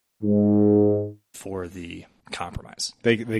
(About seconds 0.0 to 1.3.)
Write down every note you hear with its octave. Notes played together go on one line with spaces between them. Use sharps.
G#2